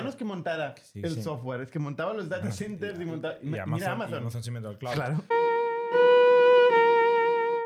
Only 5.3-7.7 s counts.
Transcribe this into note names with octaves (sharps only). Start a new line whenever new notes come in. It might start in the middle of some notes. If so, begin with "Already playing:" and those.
Already playing: A#4
B4
A#4